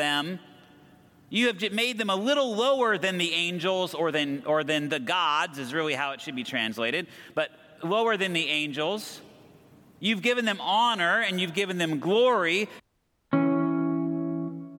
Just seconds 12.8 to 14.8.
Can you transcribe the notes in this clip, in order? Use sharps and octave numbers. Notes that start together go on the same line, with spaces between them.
E3 C#4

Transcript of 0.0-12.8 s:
them? You have made them a little lower than the angels or than, or than the gods, is really how it should be translated, but lower than the angels. You've given them honor and you've given them glory